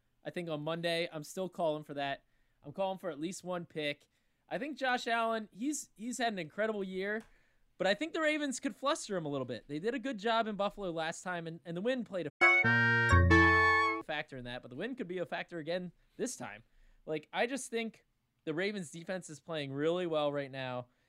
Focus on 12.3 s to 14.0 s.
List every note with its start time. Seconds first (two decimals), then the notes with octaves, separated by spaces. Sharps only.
12.41 F4 C#5 E5 F#5 C#7
12.64 A#2 A#4 G6
13.09 F2 C#5 A#6
13.30 E4 A4 G#5 C#6 A6